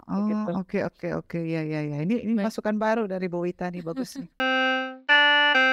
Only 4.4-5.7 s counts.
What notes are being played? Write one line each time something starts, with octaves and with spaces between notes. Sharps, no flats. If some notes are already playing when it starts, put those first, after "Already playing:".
Already playing: C4
D4
C4